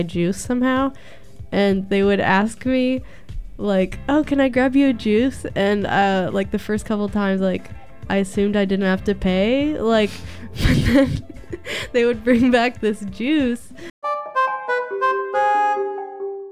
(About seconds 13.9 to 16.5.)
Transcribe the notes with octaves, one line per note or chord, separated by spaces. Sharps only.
D5 G#5
D#5
C5
G#5
B4 D#5
G4
C5
G4
G#4 C5
D4
G4
G5
G4